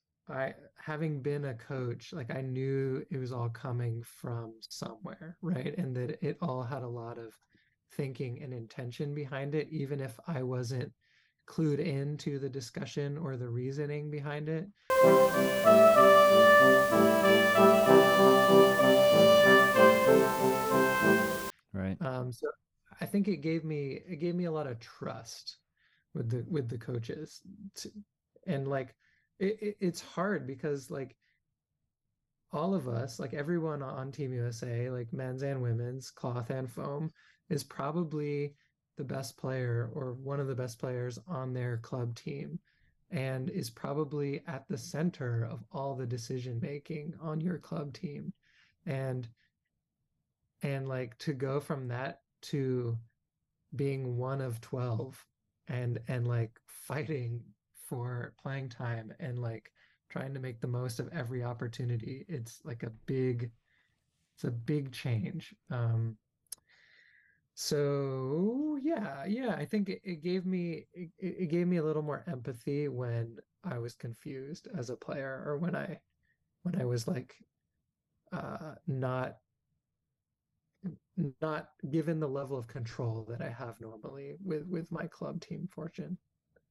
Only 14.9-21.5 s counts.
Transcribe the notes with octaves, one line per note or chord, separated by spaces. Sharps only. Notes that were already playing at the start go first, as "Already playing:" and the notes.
Already playing: C5
C3 E3 G3
C3 E3 G3 D5
A2 G3 E5
C3 G3 D5
A2 G3
C3 G3
A2 E3 G3 E4
A2 G3 D5
A2 G3 E5
C3 E3 G3 D5
C3 G3
C3 E3 G3
C3 G3 D5
A2 E3 G3
C3 G3
A2 G3 C5
C3 E3 G3 A4
C3 G3
C3 E3 G3 C5
A2 E3 G3